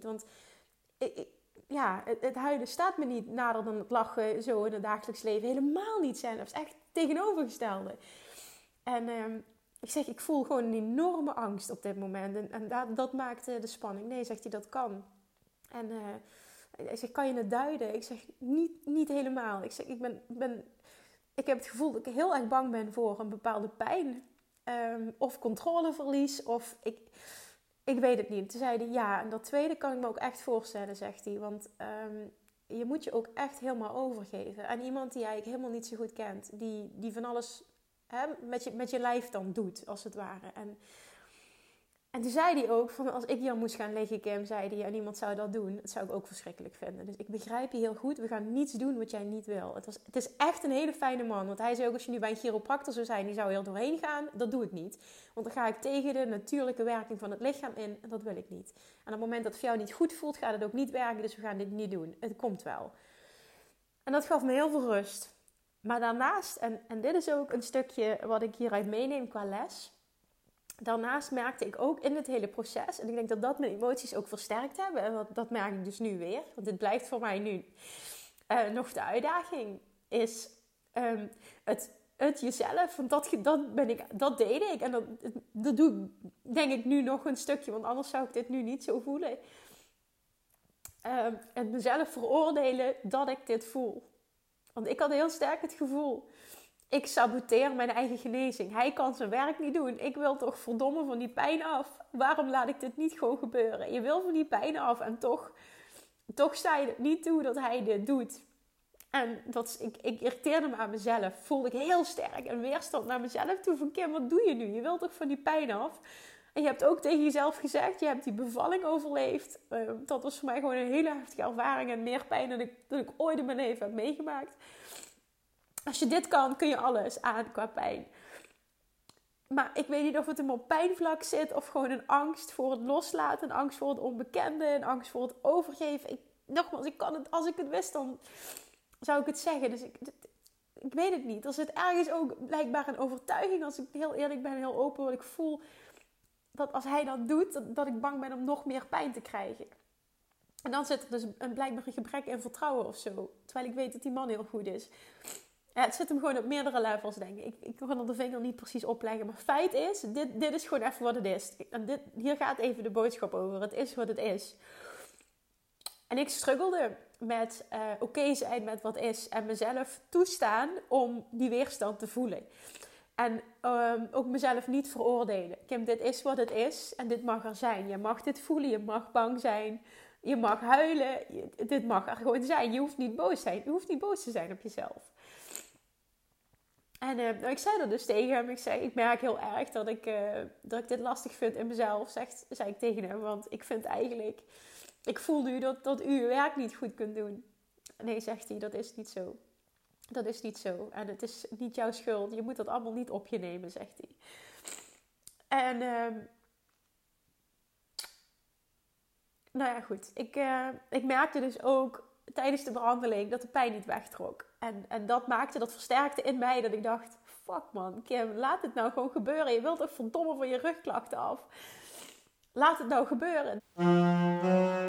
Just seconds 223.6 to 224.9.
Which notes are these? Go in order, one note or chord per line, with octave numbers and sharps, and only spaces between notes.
F3
F#3